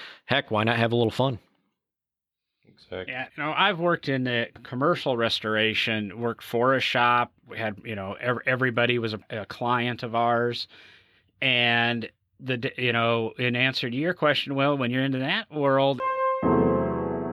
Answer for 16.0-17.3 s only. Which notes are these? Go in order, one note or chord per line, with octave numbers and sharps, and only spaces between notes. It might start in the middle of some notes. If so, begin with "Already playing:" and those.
Already playing: C5
E2 C3 F#3 A3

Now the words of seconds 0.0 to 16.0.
heck why not have a little fun Exactly. Yeah, you know, I've worked in the commercial restoration, worked for a shop. We had, you know, everybody was a, a client of ours, and the you know in answer to your question well when you're into that world